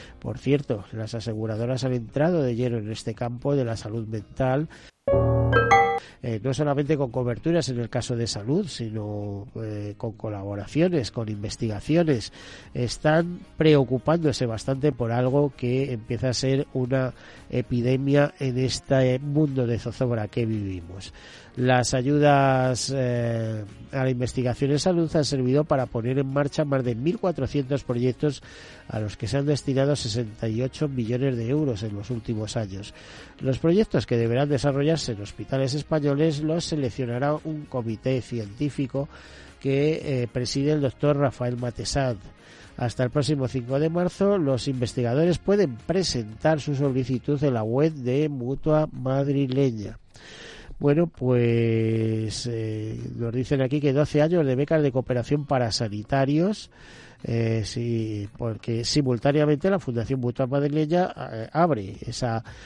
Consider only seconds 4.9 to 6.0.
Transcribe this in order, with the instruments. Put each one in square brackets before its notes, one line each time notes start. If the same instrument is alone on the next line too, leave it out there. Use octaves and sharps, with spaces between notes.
[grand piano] D#1 C#5
[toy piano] A#4 C#5
[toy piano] G5 D6 [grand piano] B6